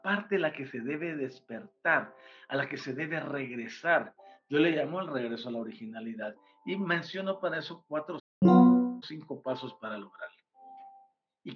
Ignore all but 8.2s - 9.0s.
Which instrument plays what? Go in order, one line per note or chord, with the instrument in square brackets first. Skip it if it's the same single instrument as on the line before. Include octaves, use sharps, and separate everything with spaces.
[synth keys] F#3
F4
B3